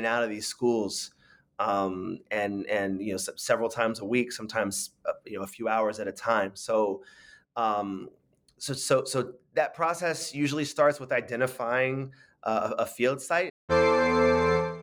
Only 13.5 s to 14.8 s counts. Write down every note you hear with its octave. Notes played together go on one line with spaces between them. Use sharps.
E2 A4 C5 D6 C7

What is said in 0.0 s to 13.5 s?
out of these schools um, and and you know several times a week sometimes uh, you know a few hours at a time. So um, so so so that process usually starts with identifying uh, a field site.